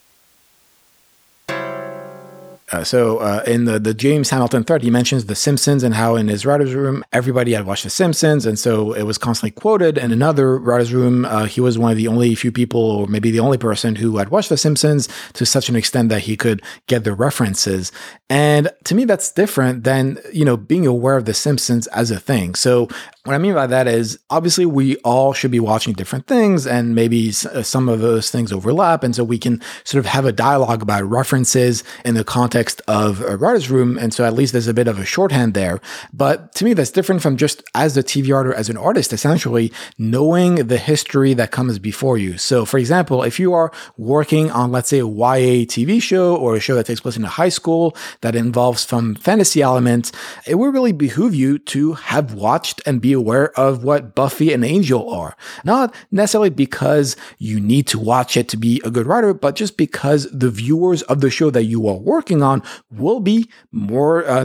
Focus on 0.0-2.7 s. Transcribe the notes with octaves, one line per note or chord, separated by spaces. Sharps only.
C#3 F#3 G3 E4 C5 C#5